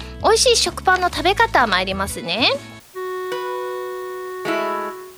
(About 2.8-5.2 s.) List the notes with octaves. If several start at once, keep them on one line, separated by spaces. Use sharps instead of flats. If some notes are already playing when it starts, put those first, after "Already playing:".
F#4
B4
G#3 A3 E4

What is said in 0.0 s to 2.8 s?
美味しい食パンの食べ方参りますね。